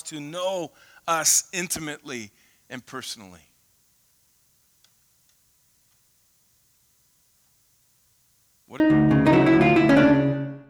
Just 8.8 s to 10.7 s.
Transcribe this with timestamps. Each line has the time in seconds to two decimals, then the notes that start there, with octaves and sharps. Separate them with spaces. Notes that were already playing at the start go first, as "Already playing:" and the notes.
Already playing: D#4
8.90 D2
9.11 C#3
9.27 D#4
9.32 F#3 E4
9.46 E4
9.53 D2
9.61 F4
9.75 D2 E4
9.89 C#4
9.96 C#3 D4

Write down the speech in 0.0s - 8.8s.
to know us intimately and personally. What